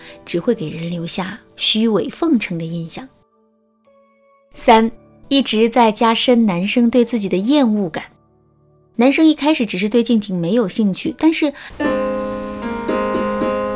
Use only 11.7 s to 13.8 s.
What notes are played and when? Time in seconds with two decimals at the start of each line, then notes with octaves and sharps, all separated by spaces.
11.80 D4
11.84 G#3 C4
12.62 A#3
12.88 G#3 C4
13.14 G#3 C4
13.41 G#3 C4